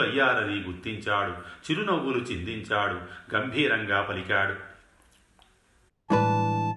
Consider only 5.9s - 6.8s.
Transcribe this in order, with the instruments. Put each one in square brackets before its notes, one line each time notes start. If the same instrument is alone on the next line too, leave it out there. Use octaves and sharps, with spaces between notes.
[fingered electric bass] A2 G3 G#3 [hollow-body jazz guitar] E3 D4 B4 [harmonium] A5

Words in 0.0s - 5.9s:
అయ్యారని గుర్తించాడు. చిరునవ్వులు చిందించాడు. గంభీరంగా పలికాడు.